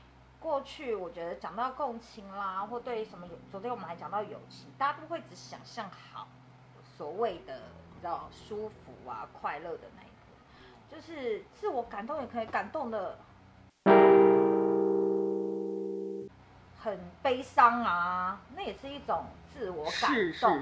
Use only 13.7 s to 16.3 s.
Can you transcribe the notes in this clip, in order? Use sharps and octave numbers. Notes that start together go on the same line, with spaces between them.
G3 E4 G4 G#4 A#4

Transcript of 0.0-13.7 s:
过去我觉得讲到共情啦，或对什么有，昨天我们还讲到友情，大家都会只想象好所谓的你知道舒服啊、快乐的那一个，就是自我感动也可以感动的